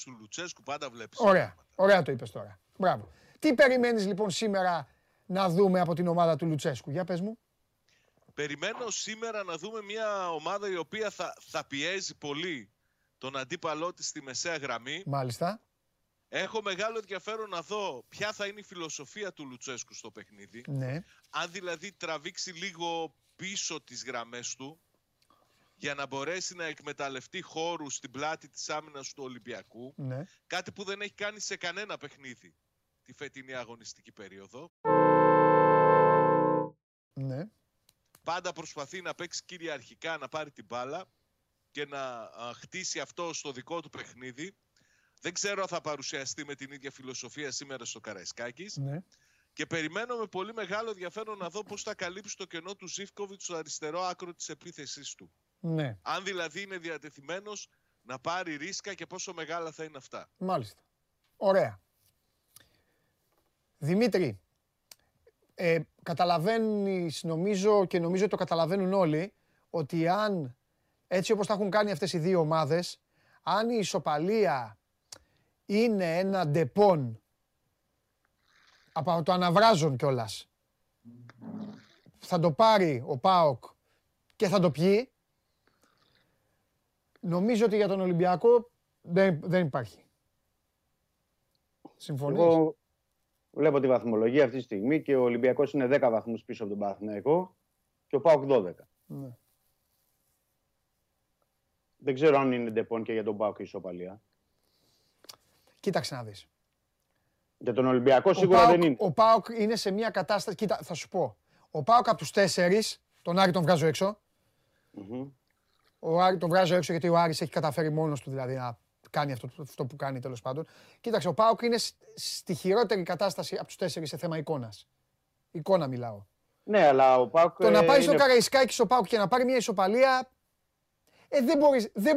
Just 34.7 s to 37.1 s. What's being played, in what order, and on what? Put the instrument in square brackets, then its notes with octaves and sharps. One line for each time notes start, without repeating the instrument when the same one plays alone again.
[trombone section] B1 D#3 A4 B4 C5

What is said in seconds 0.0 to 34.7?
του Λουτσέσκου, πάντα βλέπεις. Ωραία. Ωραία το είπες τώρα. Μπράβο. Τι περιμένεις λοιπόν σήμερα να δούμε από την ομάδα του Λουτσέσκου; Για πες μου. Περιμένω σήμερα να δούμε μια ομάδα η οποία θα, θα πιέζει πολύ τον αντίπαλό της στη μεσαία γραμμή. Μάλιστα. Έχω μεγάλο ενδιαφέρον να δω ποια θα είναι η φιλοσοφία του Λουτσέσκου στο παιχνίδι. Ναι. Αν δηλαδή τραβήξει λίγο πίσω τις γραμμές του για να μπορέσει να εκμεταλλευτεί χώρους στην πλάτη της άμυνας του Ολυμπιακού. Ναι. Κάτι που δεν έχει κάνει σε κανένα παιχνίδι τη φετινή αγωνιστική περίοδο.